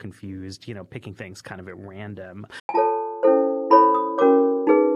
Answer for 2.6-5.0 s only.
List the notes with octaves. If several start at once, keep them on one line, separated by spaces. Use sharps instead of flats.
G#5
F4 A4 C#5 A5
C#4 E4 A4 C5
E4 A4 C#5 B5
D#6
C#4 F#4 A#4 C#5 D6
D#4 G#4 B4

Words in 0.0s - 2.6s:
confused, you know, picking things kind of at random.